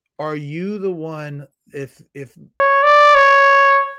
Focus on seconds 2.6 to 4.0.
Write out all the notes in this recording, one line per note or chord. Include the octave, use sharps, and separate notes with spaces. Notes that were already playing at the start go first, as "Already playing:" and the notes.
Already playing: C#5
D5
C#5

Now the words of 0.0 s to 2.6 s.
are you the one if if